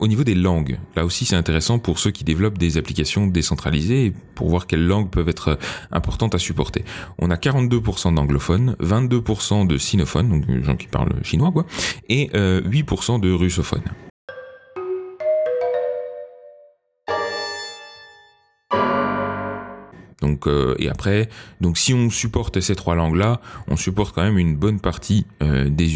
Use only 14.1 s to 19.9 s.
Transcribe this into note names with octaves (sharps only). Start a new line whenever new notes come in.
C5
F#4
D#5
B4
F5
D5
G#4 A#4 D5 A5
G1 G2 G#3 C#5 B5 D6